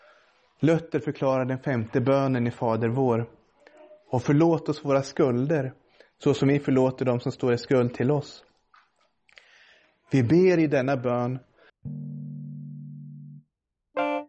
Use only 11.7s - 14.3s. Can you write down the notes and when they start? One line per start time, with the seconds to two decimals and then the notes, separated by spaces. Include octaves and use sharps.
11.85 D3 G3 A#3
13.97 D4 C5 F5